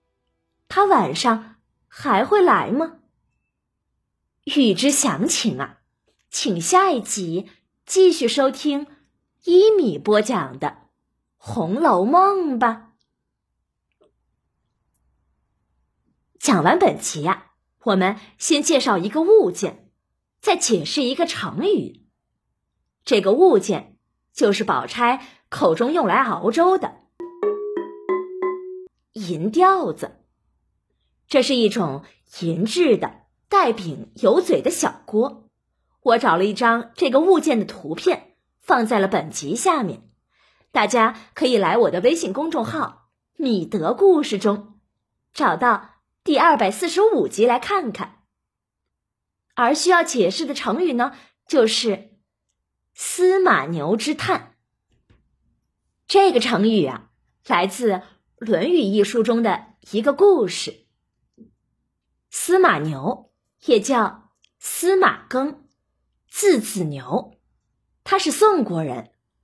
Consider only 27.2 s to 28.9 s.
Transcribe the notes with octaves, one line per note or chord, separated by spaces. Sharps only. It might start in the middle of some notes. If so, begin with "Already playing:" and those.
Already playing: F4
G#4
F4
F#4
F#4